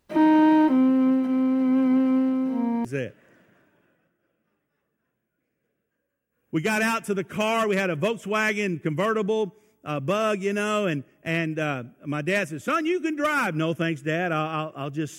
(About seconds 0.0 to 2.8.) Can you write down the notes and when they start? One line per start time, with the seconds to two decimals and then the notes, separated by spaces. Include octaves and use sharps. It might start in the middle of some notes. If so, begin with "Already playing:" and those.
0.13 D#4
0.72 C4
1.31 C4
2.50 A#3